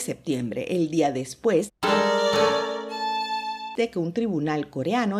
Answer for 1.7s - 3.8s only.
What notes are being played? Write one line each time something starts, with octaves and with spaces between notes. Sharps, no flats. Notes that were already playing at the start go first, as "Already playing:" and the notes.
G3 G#3 A4 A#4 D5
A3 C#4
A5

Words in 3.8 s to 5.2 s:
de que un tribunal coreano